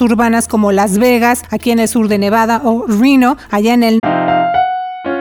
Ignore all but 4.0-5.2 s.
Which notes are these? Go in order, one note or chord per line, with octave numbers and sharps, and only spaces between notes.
C3 F3 C4 D#4 F5
F5
F#5
C#4 F4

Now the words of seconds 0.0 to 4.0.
urbanas como Las Vegas, aquí en el sur de Nevada, o Reno, allá en el